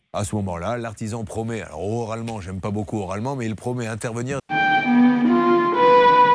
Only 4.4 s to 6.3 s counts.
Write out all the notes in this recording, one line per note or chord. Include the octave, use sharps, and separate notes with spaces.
G5
B3
F4
B4